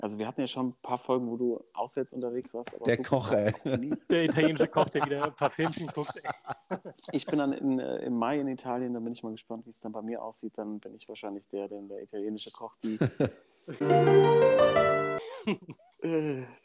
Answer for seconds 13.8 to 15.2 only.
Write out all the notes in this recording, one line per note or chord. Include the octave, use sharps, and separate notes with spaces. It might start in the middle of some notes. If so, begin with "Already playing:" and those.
Already playing: D3 G3 A#3
F4
G4
A#4
C5
D5
E5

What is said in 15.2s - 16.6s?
äh,